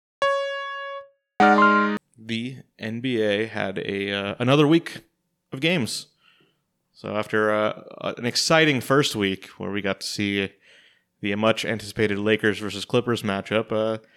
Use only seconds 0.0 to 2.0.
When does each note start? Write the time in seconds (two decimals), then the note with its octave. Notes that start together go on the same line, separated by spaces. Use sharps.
0.22 C#5
1.40 G#3 D#4 D5 F#5 F6
1.58 C6 F6